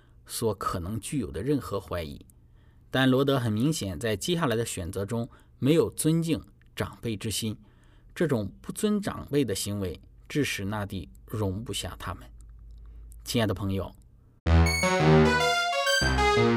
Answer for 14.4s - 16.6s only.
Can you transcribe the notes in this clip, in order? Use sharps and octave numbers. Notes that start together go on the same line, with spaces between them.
E2
C#7
F#3
D#2
B4
F5
C#5
G6
C2
G#4
A#2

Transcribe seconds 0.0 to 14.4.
所可能具有的任何怀疑。但罗德很明显在接下来的选择中没有尊敬长辈之心，这种不尊长辈的行为致使那地容不下他们。亲爱的朋友，